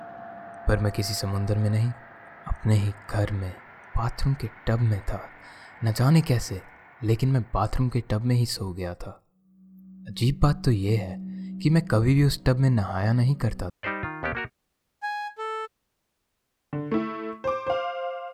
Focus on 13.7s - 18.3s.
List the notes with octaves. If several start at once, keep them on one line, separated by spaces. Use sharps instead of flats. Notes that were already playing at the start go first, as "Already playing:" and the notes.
G3 D#4 G4 C5 D5
D#3 F4
D#2 B3 C#4 G4
A#3 F#4 A#4
G#5
A4
D3
A3 E4
C5 D6
C5 F5